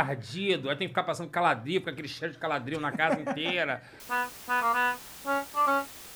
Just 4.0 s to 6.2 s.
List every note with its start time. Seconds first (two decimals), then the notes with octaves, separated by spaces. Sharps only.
4.11 B3
4.49 B3
4.62 A#3
4.73 B3
5.27 C#4
5.55 D4
5.67 C#4